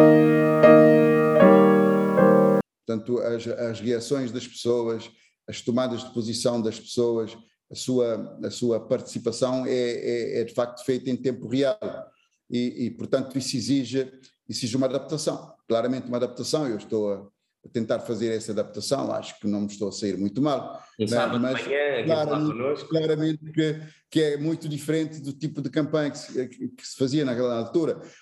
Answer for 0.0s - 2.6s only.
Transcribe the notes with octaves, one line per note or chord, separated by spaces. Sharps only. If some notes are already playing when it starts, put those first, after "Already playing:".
Already playing: D#3 A#3 D#5
D#3 A#3 D#5
D#5
D#3 G3 A#3 C#5
D#3 G3 A#3 C5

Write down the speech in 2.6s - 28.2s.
Portanto, as, as reações das pessoas, as tomadas de posição das pessoas, a sua, a sua participação é, é, é de facto feita em tempo real. E, e, portanto, isso exige, exige uma adaptação, claramente uma adaptação. Eu estou a, a tentar fazer essa adaptação, acho que não me estou a sair muito mal. Sábado mas, de manhã, claramente, claramente que, que, é muito diferente do tipo de campanha que se, que se fazia naquela altura.